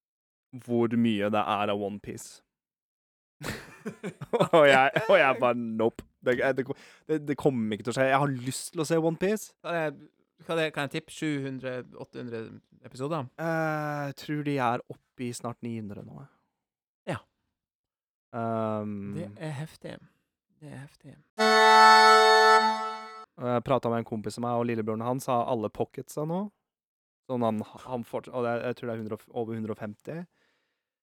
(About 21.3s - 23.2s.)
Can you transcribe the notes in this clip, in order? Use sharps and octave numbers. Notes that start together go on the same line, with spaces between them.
A3 A4 E5 F#5 A5